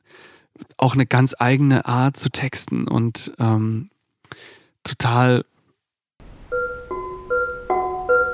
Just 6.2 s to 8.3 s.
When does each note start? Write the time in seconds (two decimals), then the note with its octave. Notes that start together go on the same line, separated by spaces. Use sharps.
6.52 B4
6.91 F#4
7.30 B4
7.70 F#4 F#5
8.09 B4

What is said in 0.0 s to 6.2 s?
auch eine ganz eigene Art zu texten und ähm, total,